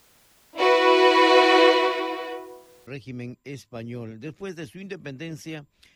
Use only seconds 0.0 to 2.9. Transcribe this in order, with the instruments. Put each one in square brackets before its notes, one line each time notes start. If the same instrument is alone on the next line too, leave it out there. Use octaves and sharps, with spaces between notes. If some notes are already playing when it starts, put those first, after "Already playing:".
[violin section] E4 F#4 B4